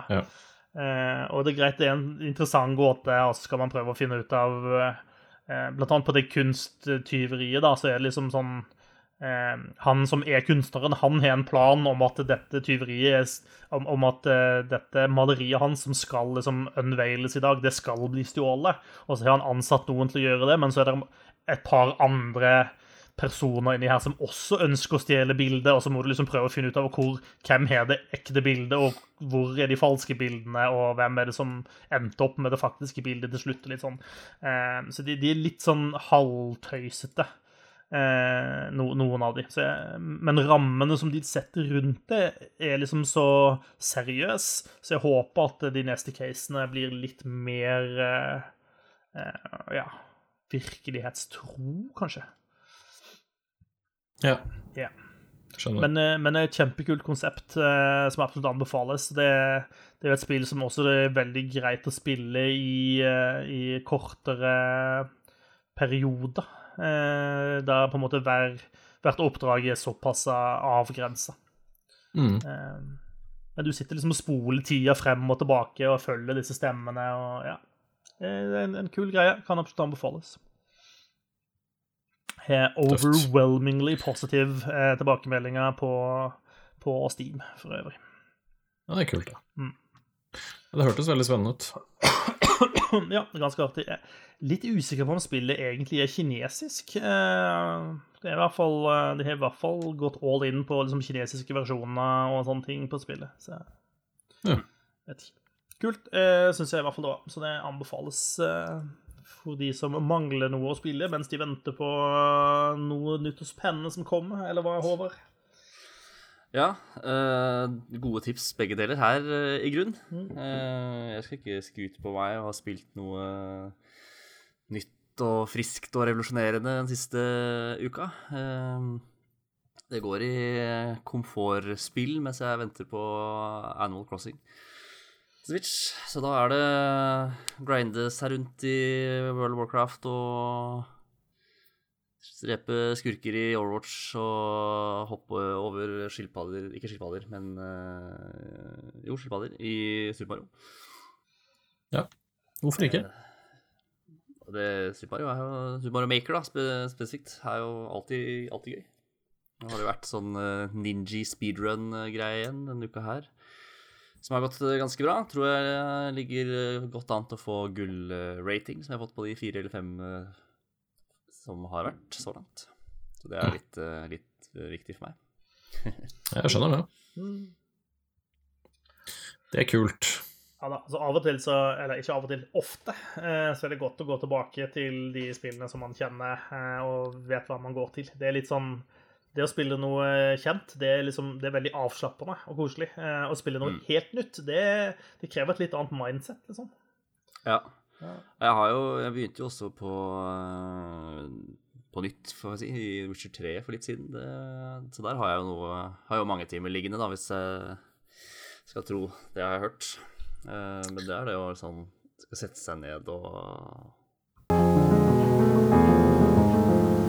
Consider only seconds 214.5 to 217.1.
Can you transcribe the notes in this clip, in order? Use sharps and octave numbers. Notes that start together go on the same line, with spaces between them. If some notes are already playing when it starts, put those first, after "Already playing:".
Already playing: F2 G#4
F3
D3
G#3
B2
B2
A3
A3
E2 G#4
F3
C3
G#3
G#2
A3
F3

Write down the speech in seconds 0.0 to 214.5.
ja. Uh, og det er greit, det er en interessant gåte, og så skal man prøve å finne ut av Blant annet på det kunsttyveriet, da, så er det liksom sånn han som er kunstneren, han har en plan om at dette tyveriet om, om at uh, dette maleriet hans som skal liksom unveiles i dag, det skal bli stjålet. Og så har han ansatt noen til å gjøre det, men så er det et par andre personer inni her som også ønsker å stjele bildet, og så må du liksom prøve å finne ut av hvor, hvem har det ekte bildet, og hvor er de falske bildene, og hvem er det som endte opp med det faktiske bildet til slutt. litt sånn. Uh, så de, de, er litt sånn halvtøysete. Eh, no, noen av de. Jeg, men rammene som de setter rundt det, er liksom så seriøs, så jeg håper at de neste casene blir litt mer eh, eh, ja, virkelighetstro, kanskje. Ja. Yeah. Skjønner. Men, eh, men et kjempekult konsept eh, som absolutt anbefales. Det, det, er et spill som også er veldig greit å spille i, i kortere perioder. Eh, der på en måte hver, hvert oppdrag er såpass avgrensa. Mm. Eh, Men du sitter liksom og spoler tida frem og tilbake og følger disse stemmene. og ja. Det er en, en kul greie. Kan absolutt anbefales. Har overwhelmingly positive eh, tilbakemeldinger på, på Steam, for øvrig. Ja, det er kult, da. Mm. Det hørtes veldig spennende ut. Ja, ganske artig. Jeg er litt usikker på om spillet egentlig er kinesisk. Eh, Det er i hvert fall, eh, de har i hvert fall gått all in på liksom, kinesiske versjoner og sånne ting på spillet. Så Ja. vet ikke. Kult, eh, syns jeg i hvert fall det var. Så det anbefales eh, for de som mangler noe å spille mens de venter på noe nytt hos pennene som kommer, eller hva, Håvard? Ja, eh, gode tips begge deler her, eh, i grunn. Uh, jeg skal ikke skryte på meg og ha spilt noe nytt og friskt og revolusjonerende den siste uka. Uh, det går i komfortspill mens jeg venter på Animal Crossing. Switch, så da er det grindes her rundt i World of Warcraft og Drepe skurker i Overwatch og hoppe over skilpadder Ikke skilpadder, men eh, Jo, skilpadder i Super Mario. Ja. Hvorfor ikke? Og det Super Mario, er jo, Super Mario Maker, da, spe, spesifikt, er jo alltid, alltid gøy. Nå har det vært sånn uh, ninja speedrun-greie igjen denne uka her. Som har gått eh, ganske bra. Tror jeg ligger eh, godt an til å få gull-rating, som jeg har fått på de fire eller fem eh, som har vært så langt. Så det er litt, eh, litt eh, viktig for meg. Jeg skjønner det. Det er kult. Ja da, altså Av og til, så, eller ikke av og til, ofte, eh, så er det godt å gå tilbake til de spillene som man kjenner og vet hva man går til. Det er litt sånn Det å spille noe kjent, det er, liksom, det er veldig avslappende og koselig. Å spille noe helt nytt, det, det krever et litt annet mindset, liksom. Ja. Ja. Jeg har jo Jeg begynte jo også på eh, På nytt, får jeg si, i Witcher 3 for litt siden. Det, så der har jeg jo noe Har jo mange timer liggende, da, hvis jeg skal tro det jeg har hørt. Eh, men det er det jo sånn Skal sette seg ned og